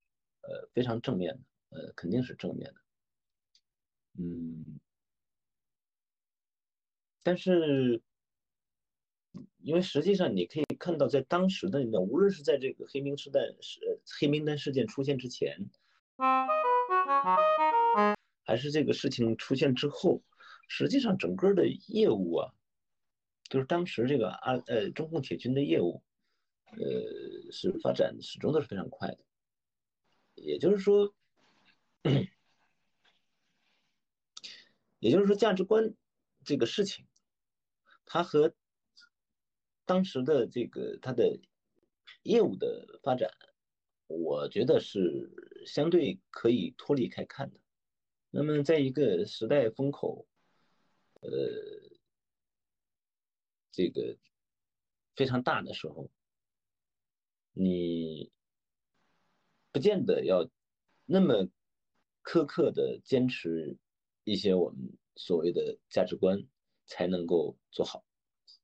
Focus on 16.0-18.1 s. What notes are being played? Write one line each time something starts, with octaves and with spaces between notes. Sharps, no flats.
C4
D#5
B4
F#4
C#4
F#3
D#5
D#4
A#4
G#3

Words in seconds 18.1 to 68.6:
还是这个事情出现之后，实际上整个的业务啊，就是当时这个啊呃中共铁军的业务。呃，是发展始终都是非常快的，也就是说，也就是说，价值观这个事情，它和当时的这个它的业务的发展，我觉得是相对可以脱离开看的。那么，在一个时代风口，呃，这个非常大的时候。你不见得要那么苛刻的坚持一些我们所谓的价值观，才能够做好，